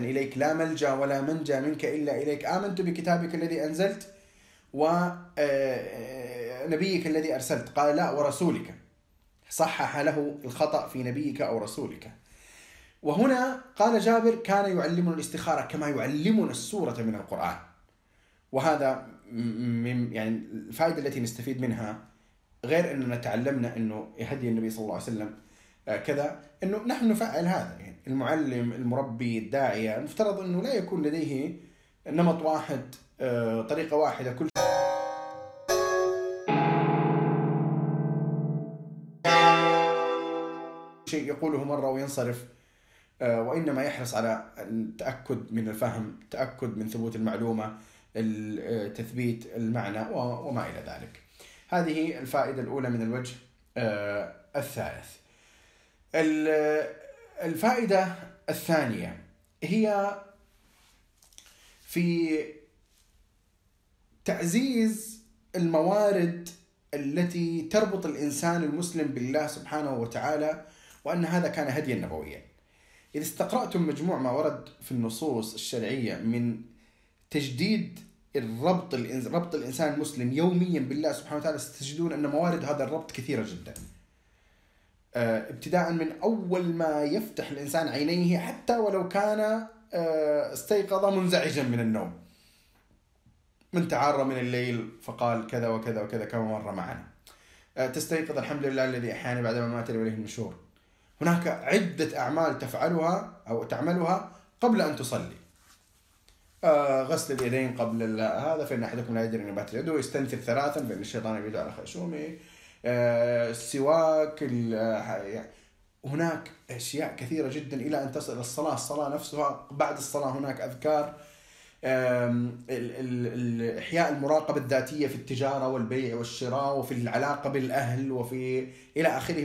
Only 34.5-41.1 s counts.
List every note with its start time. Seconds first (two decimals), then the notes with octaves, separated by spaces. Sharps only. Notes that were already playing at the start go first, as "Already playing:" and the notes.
34.56 C4 C#4 D#4 F#5
35.69 C#4 F#4 G#4 C#5 E5 G#5
36.48 D3 E3 A3 G#4
39.25 E3 C4 G4